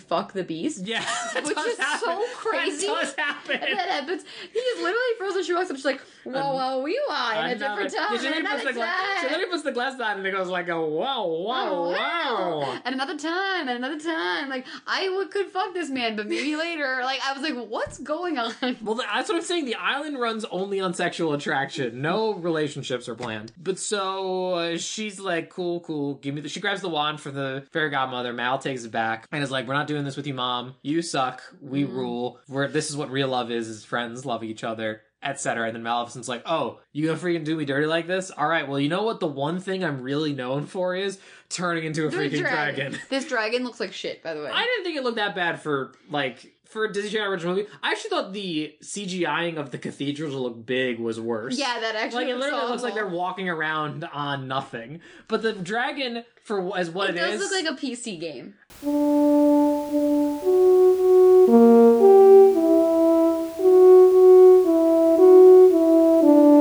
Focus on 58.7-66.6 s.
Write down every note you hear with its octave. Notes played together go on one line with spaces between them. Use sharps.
D4
D4
F#4
F#4
A#3
G4
E4
F#4
F#4
E4
F#4
E4
D4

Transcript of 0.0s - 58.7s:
fuck the beast. Yeah, Which is so crazy. That does happen. And that happens. He is literally frozen. She walks up. She's like, "Whoa, whoa, we are in a different time, Yeah, she literally puts the gla- she literally puts the glass down and it goes like a wow, wow, Oh, wow. and another time, and another time." Like I could fuck this man, but maybe later. Like I was like, "What's going on?" Well, that's what I'm saying. The island runs only on sexual attraction. No relationships are planned. But so uh, she's like, cool, cool. Give me the. She grabs the wand for the fairy godmother. Mal takes it back and is like, we're not doing this with you, mom. You suck. We rule. We're, this is what real love is: is friends love each other. Etc. And then Maleficent's like, "Oh, you gonna freaking do me dirty like this? All right. Well, you know what? The one thing I'm really known for is turning into a The freaking dragon. This dragon looks like shit, by the way. I didn't think it looked that bad for like for a Disney Channel original movie. I actually thought the CGIing of the cathedral to look big was worse. yeah, that actually Like it literally looks looks like they're walking around on nothing. But the dragon, for as what It it does is, look like a PC game.